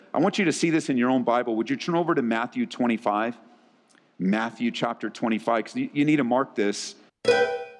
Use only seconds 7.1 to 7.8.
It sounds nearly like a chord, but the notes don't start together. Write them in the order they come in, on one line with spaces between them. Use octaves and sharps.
E5 B4 G5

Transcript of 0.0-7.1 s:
I want you to see this in your own Bible. Would you turn over to Matthew 25? Matthew chapter 25, because you need to mark this,